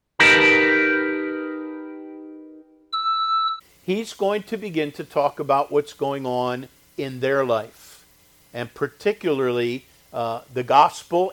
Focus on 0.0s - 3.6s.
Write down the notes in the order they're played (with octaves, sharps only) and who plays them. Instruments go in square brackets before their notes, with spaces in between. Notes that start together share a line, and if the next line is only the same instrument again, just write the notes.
[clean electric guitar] D#4 G4 A#4 B4 A5 A#5
[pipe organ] E6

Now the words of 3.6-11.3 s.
He's going to begin to talk about what's going on in their life and particularly uh, the gospel